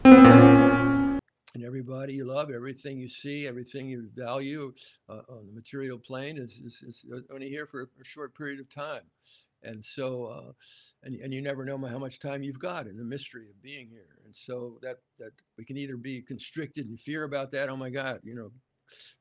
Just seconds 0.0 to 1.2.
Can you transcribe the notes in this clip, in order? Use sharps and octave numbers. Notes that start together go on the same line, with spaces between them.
C4
B3
C4
A#2
C#4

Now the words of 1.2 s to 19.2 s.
And everybody you love, everything you see, everything you value uh, on the material plane is, is, is, only here for a short period of time. And so, uh, and, and you never know how much time you've got in the mystery of being here. And so that, that we can either be constricted and fear about that. Oh my God, you know,